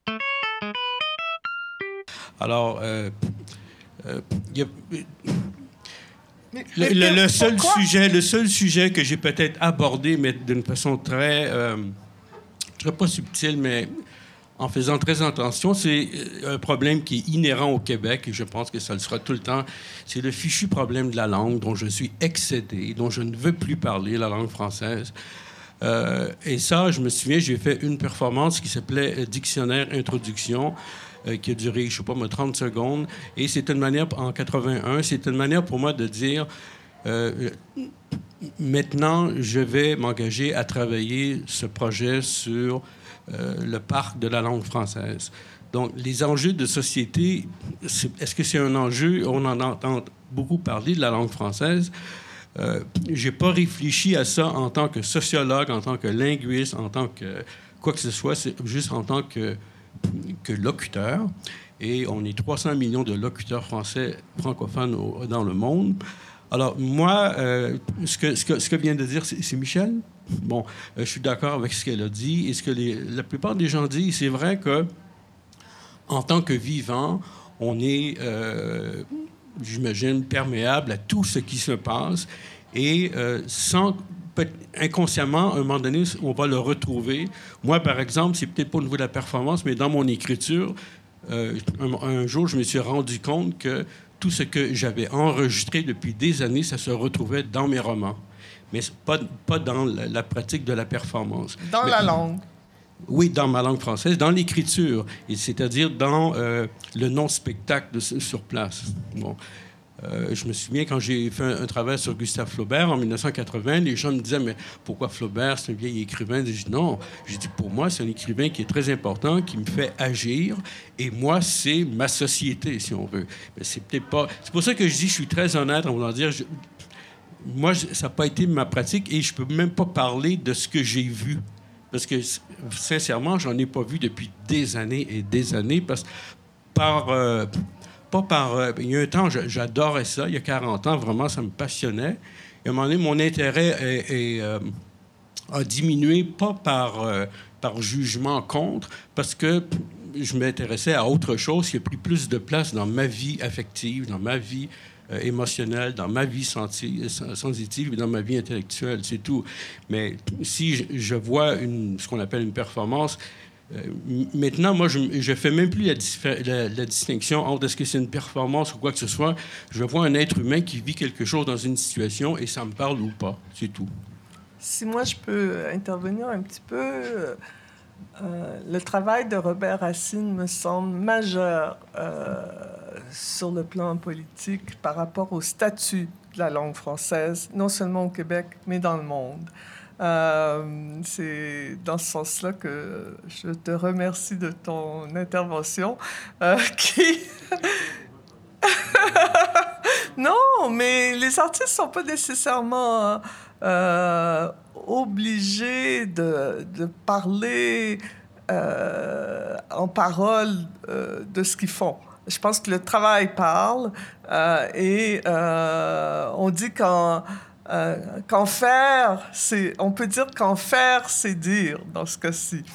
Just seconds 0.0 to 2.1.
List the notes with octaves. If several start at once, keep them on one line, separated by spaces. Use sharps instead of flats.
A3
C#5
A4
G#3
B4
D#5
E5
F6
G4